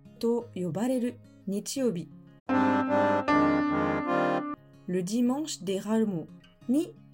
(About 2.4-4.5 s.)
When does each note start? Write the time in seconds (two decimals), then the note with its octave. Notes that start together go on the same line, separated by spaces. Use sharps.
2.49 G#2 G3 C4 D4
2.88 G#2 G3 D4
3.28 F2 D#3 G#3 D4
3.67 F2 D#3 G#3
4.06 D#3 G3 C4 F4